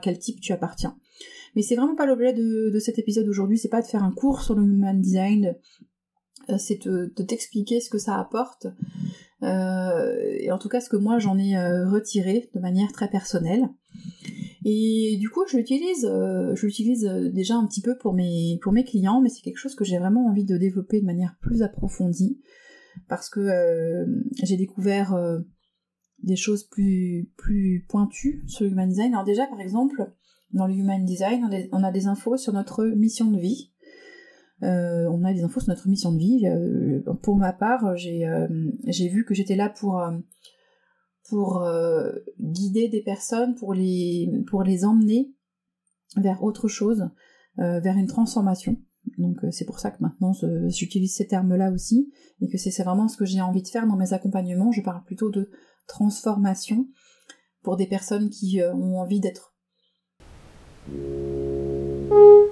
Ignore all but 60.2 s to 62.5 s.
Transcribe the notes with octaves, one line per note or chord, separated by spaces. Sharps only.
C#2
G#4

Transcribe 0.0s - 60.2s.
quel type tu appartiens. Mais c'est vraiment pas l'objet de, cet épisode aujourd'hui, c'est pas de faire un cours sur le human design, euh, c'est de, t'expliquer ce que ça apporte, euh, et en tout cas ce que moi j'en ai retiré de manière très personnelle. Et du coup, je l'utilise, je l'utilise déjà un petit peu pour mes pour mes clients, mais c'est quelque chose que j'ai vraiment envie de développer de manière plus approfondie parce que j'ai découvert des choses plus plus pointues sur le human design. Alors déjà, par exemple, dans le human design, on a des infos sur notre mission de vie. Euh, on a des infos sur notre mission de vie. Euh, pour ma part, j'ai euh, j'ai vu que j'étais là pour pour guider des personnes, pour les pour les emmener vers autre chose, vers une transformation. Donc c'est pour ça que maintenant j'utilise ces termes-là aussi et que c'est vraiment ce que j'ai envie de faire dans mes accompagnements. Je parle plutôt de transformation pour des personnes qui euh, ont envie d'être